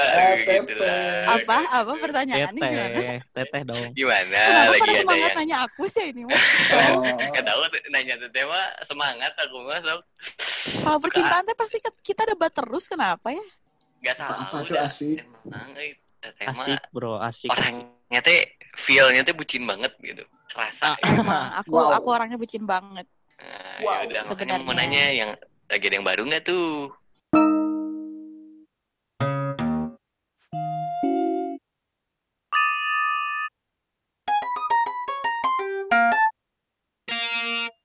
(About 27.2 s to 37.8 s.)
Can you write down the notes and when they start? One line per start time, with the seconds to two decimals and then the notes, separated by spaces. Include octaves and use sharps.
27.33 D#4 E6
29.20 C#3
29.59 D#2
30.53 D#3 F5
31.03 C#4 E4 F#4
32.53 D6 D#6 A6 D#7
34.28 G#5
34.42 B5
34.56 D#6
34.70 A#5
34.86 B5
35.08 C#5
35.24 A#5
35.44 C6
35.59 G4
35.91 A#3
36.12 A5
37.09 A#4 F5